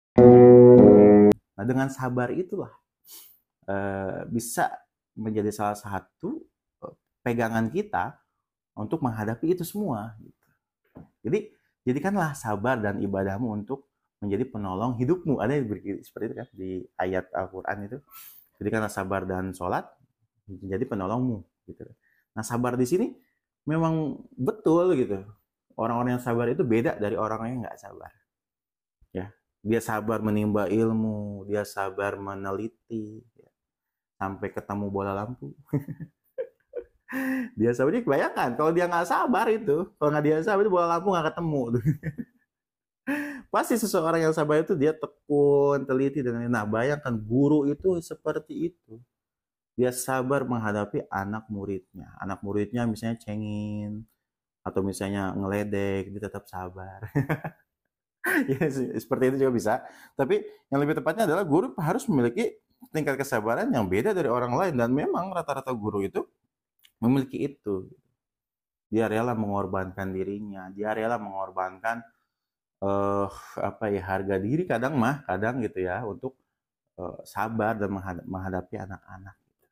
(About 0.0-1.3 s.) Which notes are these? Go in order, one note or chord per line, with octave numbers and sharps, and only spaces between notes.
B2
G#2